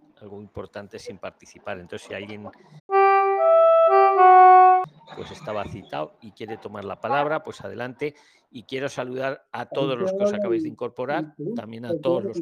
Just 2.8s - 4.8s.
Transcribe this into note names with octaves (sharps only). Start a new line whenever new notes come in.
G4
E5
G4
F#4